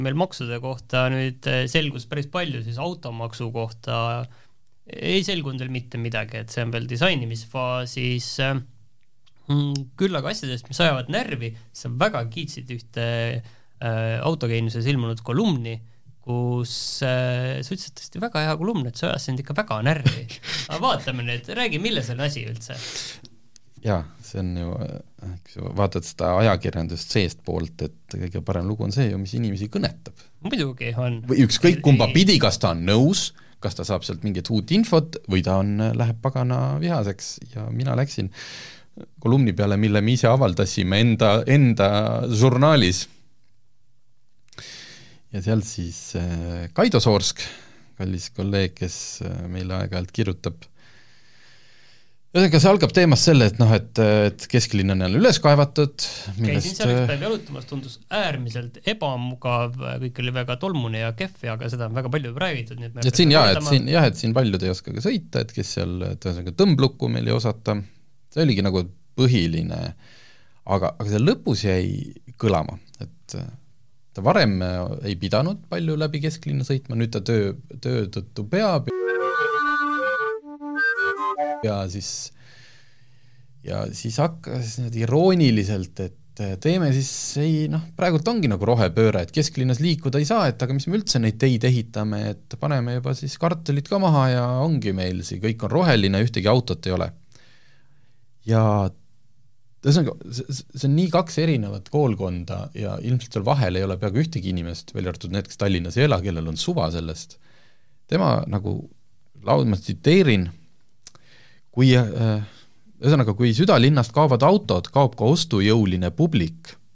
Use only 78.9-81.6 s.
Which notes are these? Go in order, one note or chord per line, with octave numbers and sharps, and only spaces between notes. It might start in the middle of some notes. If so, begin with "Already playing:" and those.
Already playing: F#4
A#4
G6
C5 D6 F#6
A4
D4
D4
C5
A4
D4
D4
A#4 D#6 G6
G4 D6 F#6
D4 C6 D#6
D4 D5 F#5